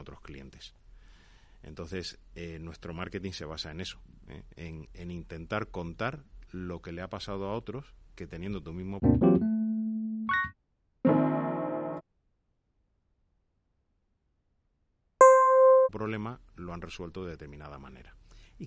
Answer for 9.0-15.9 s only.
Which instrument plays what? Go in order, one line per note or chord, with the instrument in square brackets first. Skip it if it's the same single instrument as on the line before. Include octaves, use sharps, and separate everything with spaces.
[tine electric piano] D2 G2 B2 A#3 C4 D4
E3 F#3 A#3 C4 F4 G4
A3
C#6 F#6 A#6
[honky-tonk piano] A#1 D#3 C4
[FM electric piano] C5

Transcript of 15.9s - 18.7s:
problema lo han resuelto de determinada manera. ¿Y